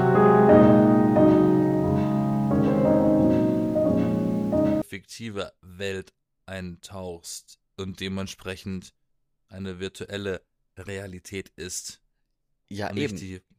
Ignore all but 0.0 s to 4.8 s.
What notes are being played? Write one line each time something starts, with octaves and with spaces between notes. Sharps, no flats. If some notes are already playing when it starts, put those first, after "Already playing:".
Already playing: C3 F#3 F#4
G#3 G#4
A#2 G#3 D#4 D#5
C#3 F#3 D#4 D#5
C#3 G#3
C3 D#3 G#3 C#4 C#5
C4 C5
D#4 D#5
D#4 D#5
A#2 F#3
D#5
A#2 F3 G#3 C#4 C#5
C#3 G#3 D#4 D#5